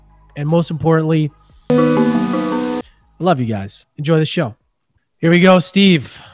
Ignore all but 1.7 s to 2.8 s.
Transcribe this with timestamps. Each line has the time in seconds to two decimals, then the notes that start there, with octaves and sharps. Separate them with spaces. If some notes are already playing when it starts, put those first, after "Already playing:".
Already playing: D#3 B3
1.78 D#4
1.97 A#3
2.15 F#3
2.33 D#4
2.52 B3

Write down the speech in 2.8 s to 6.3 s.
i love you guys. Enjoy the show. Here we go steve.